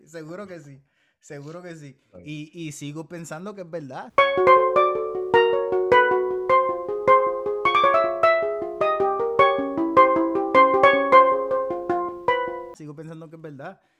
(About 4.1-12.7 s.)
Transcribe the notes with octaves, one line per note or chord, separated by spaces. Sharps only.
C#5 C#6
F#4
C5 C6
A4
F#4 D5 D6
A4
F#4
F#4 A#4 A#5
C#5
F#4
A4 B4 B5
F#4
F#4
C5 C6
F4
G#4
G#4 C5 C6
F4
G#4
F4 C#6
D6
F4 C#5 C#6
E5 E6
F4
F4 E5 E6
G#4
F4
G4 D#5 D#6
G4
A#4
G4 C#5 C#6
C#4
E4
G4 C5 C6
E4
G4
C#4 C5 C6
G4
C#5 C#6
C#4
F4 C5 C6
G#4
C5
F4
F4
F4
B4 C5 B5
F4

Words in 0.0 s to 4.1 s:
Seguro que sí. Seguro que sí. Y, y sigo pensando que es verdad.